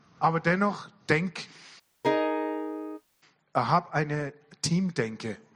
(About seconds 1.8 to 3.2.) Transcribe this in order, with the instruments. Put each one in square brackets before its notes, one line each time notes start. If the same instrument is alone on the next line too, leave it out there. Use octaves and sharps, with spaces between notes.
[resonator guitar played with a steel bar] D#4 G#4 A#4